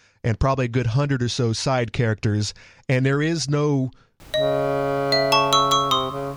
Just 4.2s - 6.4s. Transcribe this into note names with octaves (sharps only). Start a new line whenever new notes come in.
C#3 D#5
E5
A5 C#6
C#6 E6
C#6 E6
C3 C6 D#6
C#3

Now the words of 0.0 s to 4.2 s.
and probably a good hundred or so side characters, and there is no